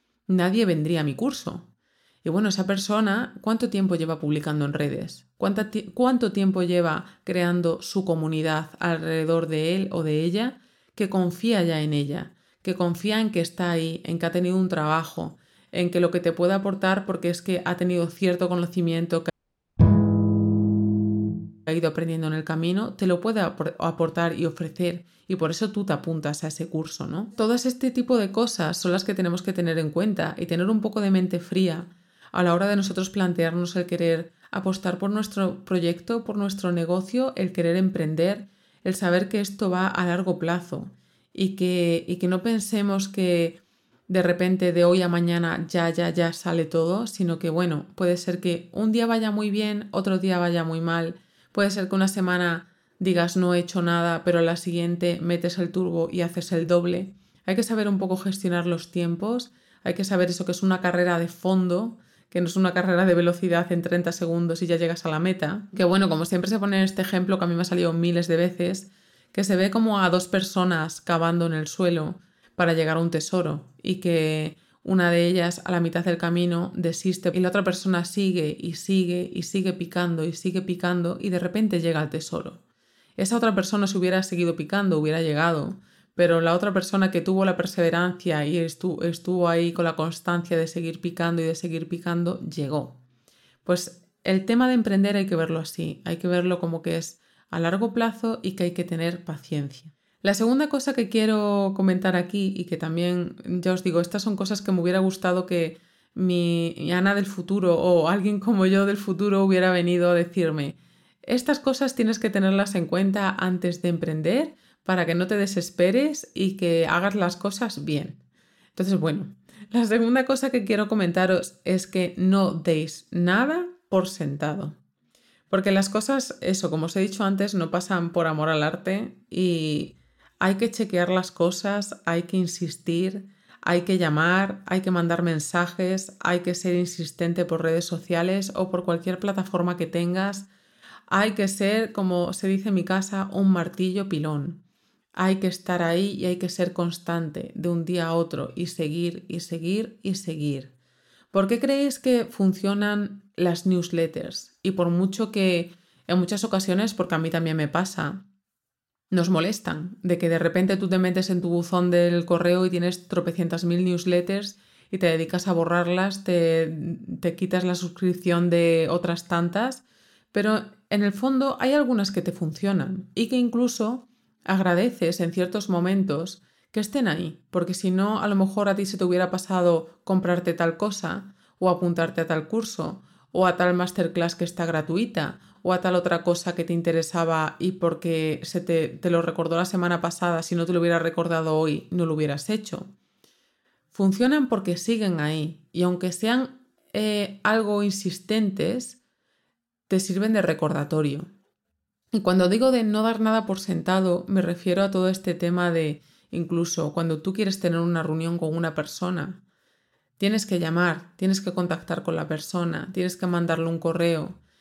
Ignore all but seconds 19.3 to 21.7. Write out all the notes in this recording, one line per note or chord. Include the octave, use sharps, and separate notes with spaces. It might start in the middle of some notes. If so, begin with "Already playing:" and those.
G#2 E3 G#3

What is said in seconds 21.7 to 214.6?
ha ido aprendiendo en el camino, te lo puede aportar y ofrecer. Y por eso tú te apuntas a ese curso, ¿no? Todas este tipo de cosas son las que tenemos que tener en cuenta y tener un poco de mente fría a la hora de nosotros plantearnos el querer apostar por nuestro proyecto, por nuestro negocio, el querer emprender, el saber que esto va a largo plazo y que, y que no pensemos que de repente de hoy a mañana ya, ya, ya sale todo, sino que bueno, puede ser que un día vaya muy bien, otro día vaya muy mal, puede ser que una semana digas no he hecho nada, pero a la siguiente metes el turbo y haces el doble. Hay que saber un poco gestionar los tiempos, hay que saber eso que es una carrera de fondo, que no es una carrera de velocidad en 30 segundos y ya llegas a la meta. Que bueno, como siempre se pone en este ejemplo que a mí me ha salido miles de veces, que se ve como a dos personas cavando en el suelo para llegar a un tesoro y que una de ellas a la mitad del camino desiste y la otra persona sigue y sigue y sigue picando y sigue picando y de repente llega al tesoro. Esa otra persona si hubiera seguido picando hubiera llegado, pero la otra persona que tuvo la perseverancia y estuvo, ahí con la constancia de seguir picando y de seguir picando, llegó. Pues el tema de emprender hay que verlo así, hay que verlo como que es a largo plazo y que hay que tener paciencia. La segunda cosa que quiero comentar aquí y que también, ya os digo, estas son cosas que me hubiera gustado que mi Ana del futuro o alguien como yo del futuro hubiera venido a decirme, estas cosas tienes que tenerlas en cuenta antes de emprender para que no te desesperes y que hagas las cosas bien. Entonces, bueno, la segunda cosa que quiero comentaros es que no deis nada por sentado. Porque las cosas, eso, como os he dicho antes, no pasan por amor al arte y hay que chequear las cosas, hay que insistir, hay que llamar, hay que mandar mensajes, hay que ser insistente por redes sociales o por cualquier plataforma que tengas. Hay que ser, como se dice en mi casa, un martillo pilón. Hay que estar ahí y hay que ser constante de un día a otro y seguir y seguir y seguir. ¿Por qué creéis que funcionan las newsletters? Y por mucho que en muchas ocasiones, porque a mí también me pasa, nos molestan de que de repente tú te metes en tu buzón del correo y tienes tropecientas mil newsletters y te dedicas a borrarlas, te, te quitas la suscripción de otras tantas, pero en el fondo hay algunas que te funcionan y que incluso agradeces en ciertos momentos que estén ahí, porque si no, a lo mejor a ti se te hubiera pasado comprarte tal cosa, o apuntarte a tal curso, o a tal masterclass que está gratuita, o a tal otra cosa que te interesaba y porque se te, lo recordó la semana pasada, si no te lo hubiera recordado hoy, no lo hubieras hecho. Funcionan porque siguen ahí, y aunque sean eh, algo insistentes, te sirven de recordatorio. Y cuando digo de no dar nada por sentado, me refiero a todo este tema de incluso cuando tú quieres tener una reunión con una persona, tienes que llamar, tienes que contactar con la persona, tienes que mandarle un correo